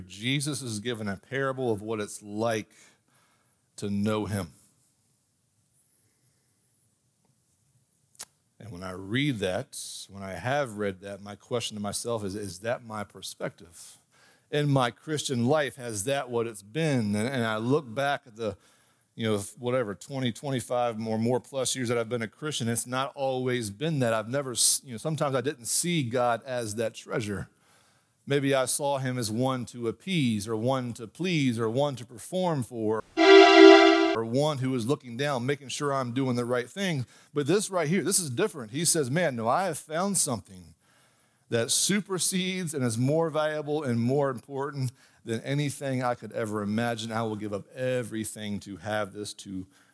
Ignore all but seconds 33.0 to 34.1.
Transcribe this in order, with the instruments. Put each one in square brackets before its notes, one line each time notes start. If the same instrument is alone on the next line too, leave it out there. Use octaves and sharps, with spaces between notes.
[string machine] E4 G4 E5 F5